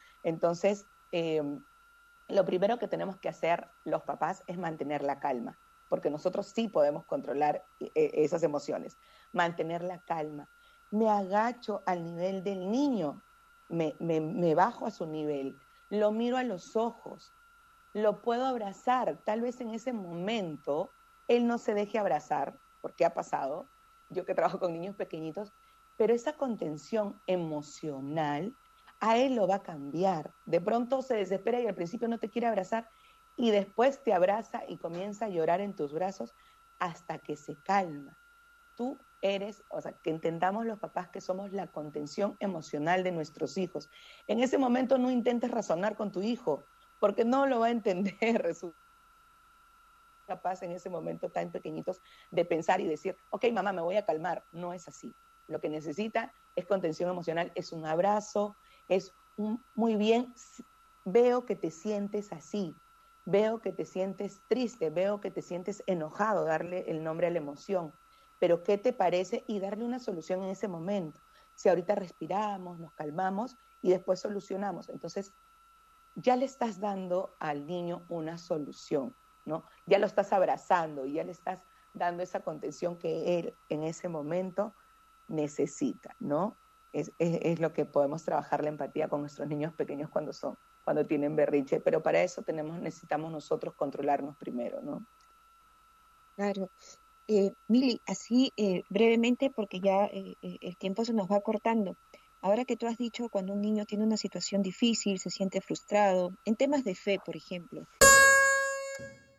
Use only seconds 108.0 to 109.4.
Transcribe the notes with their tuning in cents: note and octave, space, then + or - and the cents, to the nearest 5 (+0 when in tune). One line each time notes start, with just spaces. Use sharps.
C#5 -25